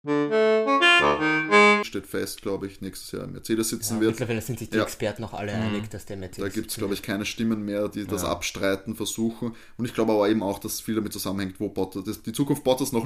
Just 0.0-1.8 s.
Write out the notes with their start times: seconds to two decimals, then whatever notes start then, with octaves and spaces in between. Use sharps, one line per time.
0.07 D3
0.29 A3
0.66 C#4
0.81 F4
1.01 D2
1.16 D#3
1.51 G#3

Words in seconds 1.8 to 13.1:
steht fest, glaube ich, nächstes Jahr im Mercedes sitzen Ja, wird. mittlerweile sind sich die Ja. Experten auch alle einig, dass der Mercedes. Da gibt es, glaube ich, keine Stimmen mehr, die das abstreiten versuchen. Und ich glaube aber eben auch, dass viel damit zusammenhängt, wo Bottas, dass die Zukunft Bottas noch